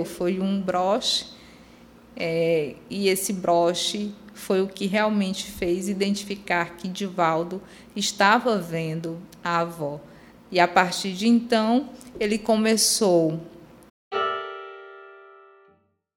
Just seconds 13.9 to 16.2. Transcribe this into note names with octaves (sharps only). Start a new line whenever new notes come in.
G4 A4 A#4 D5 E5